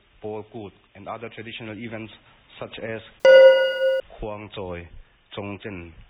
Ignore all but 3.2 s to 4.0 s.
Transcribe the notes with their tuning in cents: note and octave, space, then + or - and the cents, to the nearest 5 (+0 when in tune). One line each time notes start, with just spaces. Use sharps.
C5 +20